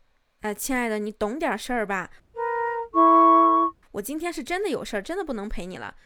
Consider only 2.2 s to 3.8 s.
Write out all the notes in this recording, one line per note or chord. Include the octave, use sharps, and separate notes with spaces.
A#4 B4
E4 A4 C#6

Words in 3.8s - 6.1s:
我今天是真的有事儿，真的不能陪你了。